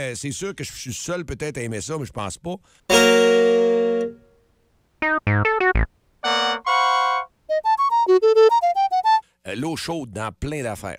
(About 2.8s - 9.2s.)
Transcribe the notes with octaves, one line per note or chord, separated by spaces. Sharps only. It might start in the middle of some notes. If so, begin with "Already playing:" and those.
F#3 A#3 A#4
D#4
G#2
A4
F#4
A1
A#3 B3 C#5 D5 F#5
C5 F5 F#5 B5 C#6
D#5
A5
C#6
A#5
F#4
A4
A4
A#5
F5
G5
F#5
A5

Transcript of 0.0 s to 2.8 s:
c'est sûr que je suis seul peut-être à aimer ça, mais je pense pas.